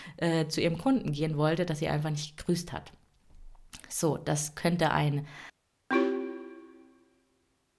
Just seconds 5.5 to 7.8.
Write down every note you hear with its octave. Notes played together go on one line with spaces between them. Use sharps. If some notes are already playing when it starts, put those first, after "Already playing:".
C4 E4 F4 G4 C#5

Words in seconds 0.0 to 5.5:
äh, zu ihrem Kunden gehen wollte, dass sie einfach nicht gegrüßt hat. So, das könnte ein,